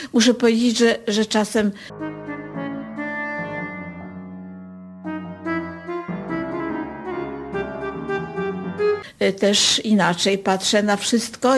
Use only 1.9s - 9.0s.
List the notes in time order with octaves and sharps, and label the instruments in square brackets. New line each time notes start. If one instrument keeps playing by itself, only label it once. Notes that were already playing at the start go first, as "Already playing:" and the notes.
Already playing: [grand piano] G#1 G#2
[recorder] D#4
D4
[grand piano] A1 A2 [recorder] C#4
[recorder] D4
[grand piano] G#1 G#2
F#2
F2
F#2
[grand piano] F#2 [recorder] D#4
[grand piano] F#2
[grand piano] F2 [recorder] E4
[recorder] F4
[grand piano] G1 G2
[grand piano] C2 C3 [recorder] E4
[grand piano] C#2 C#3 [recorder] F4
[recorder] E4
[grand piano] D2 D3 [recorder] D#4
[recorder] F#4
[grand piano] C#2 C#3 [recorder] F4
[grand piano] C2 C3 [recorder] G4
[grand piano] C#2 C#3
[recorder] G4
[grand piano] D#2 D#3
[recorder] G4
[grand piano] E2 E3
[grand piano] F#2 F#3 [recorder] G4
[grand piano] G2 G3
[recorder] G#4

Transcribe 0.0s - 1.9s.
muszę powiedzieć, że, że czasem